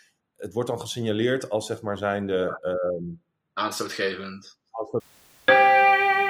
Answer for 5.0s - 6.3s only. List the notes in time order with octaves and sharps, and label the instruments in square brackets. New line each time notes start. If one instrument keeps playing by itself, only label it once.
[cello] G4 [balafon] C5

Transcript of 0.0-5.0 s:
Het wordt dan gesignaleerd als zeg maar zijnde... aanstootgevend.